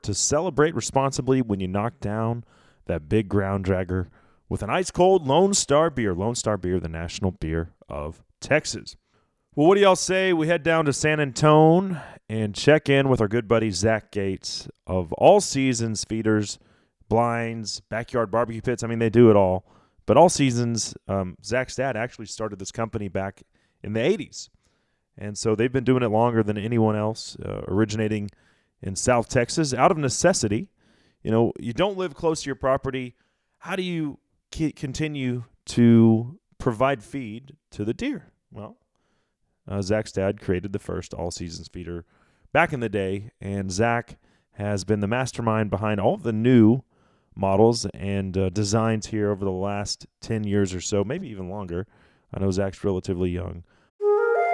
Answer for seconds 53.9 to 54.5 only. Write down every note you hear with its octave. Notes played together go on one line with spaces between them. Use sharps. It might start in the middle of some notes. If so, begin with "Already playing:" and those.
G#4
A#4
F5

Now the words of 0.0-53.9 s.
to celebrate responsibly when you knock down that big ground dragger with an ice cold Lone Star Beer. Lone Star Beer, the national beer of Texas. Well, what do y'all say? We head down to San Antone and check in with our good buddy Zach Gates of All Seasons Feeders, Blinds, Backyard Barbecue Pits. I mean, they do it all. But All Seasons, um, Zach's dad actually started this company back in the 80s. And so they've been doing it longer than anyone else, uh, originating in South Texas out of necessity. You know, you don't live close to your property. How do you c- continue to provide feed to the deer? Well, uh, Zach's dad created the first all seasons feeder back in the day, and Zach has been the mastermind behind all of the new models and uh, designs here over the last 10 years or so, maybe even longer. I know Zach's relatively young.